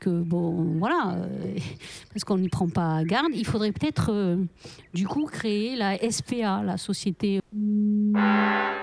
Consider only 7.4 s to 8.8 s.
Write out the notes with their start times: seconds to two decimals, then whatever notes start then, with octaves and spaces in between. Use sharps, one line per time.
7.54 G#3
8.13 C#2 G2